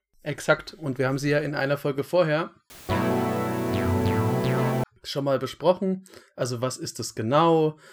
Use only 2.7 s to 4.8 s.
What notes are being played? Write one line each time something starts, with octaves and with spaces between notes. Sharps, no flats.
G2 B2 F#3 A3 E4
F#2
G2
F#2
G2
G2
A2
C3
C3
B2 A3 E4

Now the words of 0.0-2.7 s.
Exakt. Und wir haben sie ja in einer Folge vorher